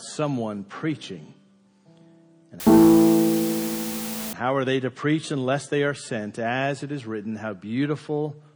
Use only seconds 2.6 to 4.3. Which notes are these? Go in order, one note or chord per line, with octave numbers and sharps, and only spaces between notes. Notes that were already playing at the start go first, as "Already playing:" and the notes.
E3 A3 E4 G4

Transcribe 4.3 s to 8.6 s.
how are they to preach unless they are sent? As it is written, how beautiful